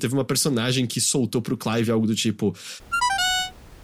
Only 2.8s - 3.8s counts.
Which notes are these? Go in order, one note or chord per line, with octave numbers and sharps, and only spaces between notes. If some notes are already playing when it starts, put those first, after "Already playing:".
F6
B5
G5
F#5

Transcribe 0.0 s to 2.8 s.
teve uma personagem que soltou pro Clive algo do tipo.